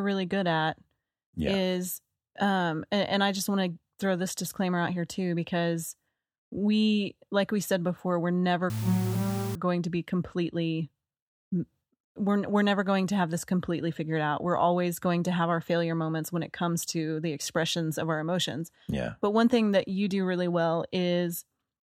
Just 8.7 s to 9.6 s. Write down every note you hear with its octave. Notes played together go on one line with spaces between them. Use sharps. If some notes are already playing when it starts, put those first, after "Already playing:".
Already playing: A2
F#3
A2 G3